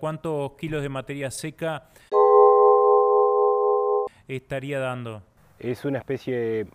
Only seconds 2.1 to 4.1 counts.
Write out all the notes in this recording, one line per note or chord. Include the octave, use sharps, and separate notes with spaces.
G#4 B4 D#5 G5 A5 C6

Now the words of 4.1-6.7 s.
estaría dando? Es una especie